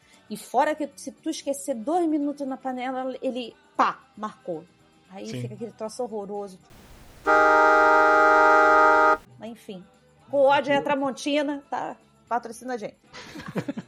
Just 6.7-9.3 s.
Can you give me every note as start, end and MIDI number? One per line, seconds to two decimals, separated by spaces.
7.26 9.13 63
7.26 9.13 67
7.26 9.13 68
7.26 9.13 70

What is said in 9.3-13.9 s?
Mas enfim. Com ódio é a Tramontina, tá? Patrocina a gente.